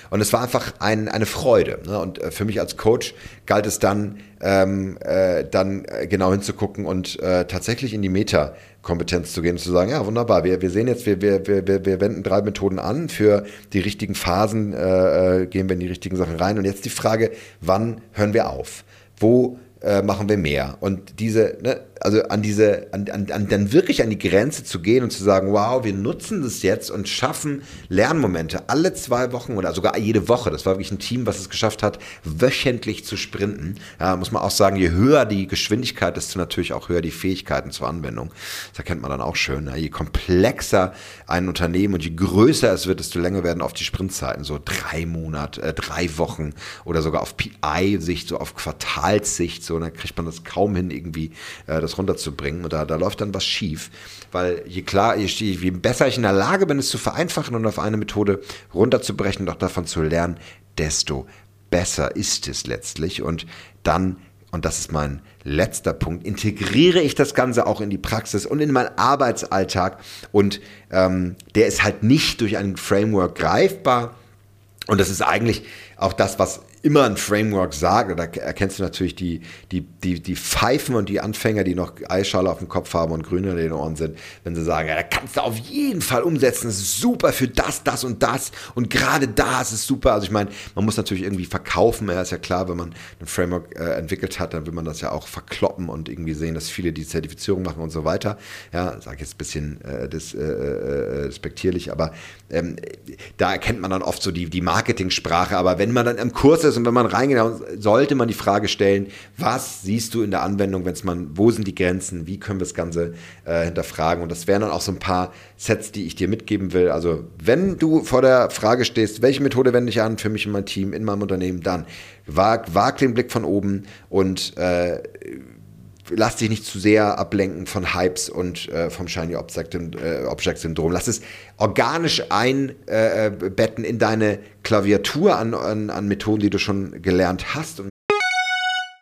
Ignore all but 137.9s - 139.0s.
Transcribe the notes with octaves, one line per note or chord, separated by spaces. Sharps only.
G#4
F#5
F#5